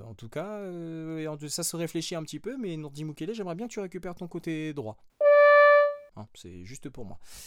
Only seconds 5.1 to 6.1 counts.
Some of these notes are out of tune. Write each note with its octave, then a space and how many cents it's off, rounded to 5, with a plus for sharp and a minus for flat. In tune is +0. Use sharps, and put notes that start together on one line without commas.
D5 -15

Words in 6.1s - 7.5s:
Hein. c'est juste pour moi.